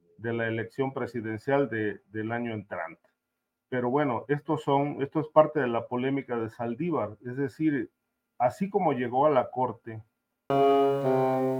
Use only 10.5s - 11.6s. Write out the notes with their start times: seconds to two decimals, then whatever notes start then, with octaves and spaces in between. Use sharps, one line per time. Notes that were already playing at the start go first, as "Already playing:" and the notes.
Already playing: C#3
11.03 C3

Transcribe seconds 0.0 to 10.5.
de la elección presidencial de, del año entrante. Pero bueno, estos son, esto es parte de la polémica de Saldívar, es decir, así como llegó a la corte